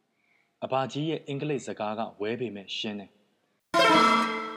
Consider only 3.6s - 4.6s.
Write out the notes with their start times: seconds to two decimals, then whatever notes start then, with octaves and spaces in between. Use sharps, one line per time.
3.74 E4
3.79 C5
3.84 A4
3.89 D#4
3.94 A3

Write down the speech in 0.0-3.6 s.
အဘာကြီးရဲ့အင်္ဂလိပ်စကားကဝဲပေမဲ့ရှင်းတယ်။